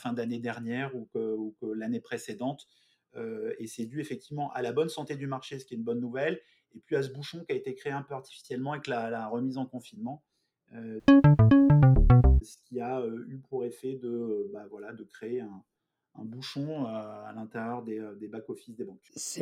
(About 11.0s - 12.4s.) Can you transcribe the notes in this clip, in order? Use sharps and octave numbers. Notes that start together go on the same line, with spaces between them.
C#4
D3
A2
C#4
D3
C3
D1
B2
C2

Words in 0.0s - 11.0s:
fin d'année dernière ou que, l'année précédente. et c'est dû effectivement à la bonne santé du marché, ce qui est une bonne nouvelle, et puis à ce bouchon qui a été créé un peu artificiellement avec la remise en confinement. Euh,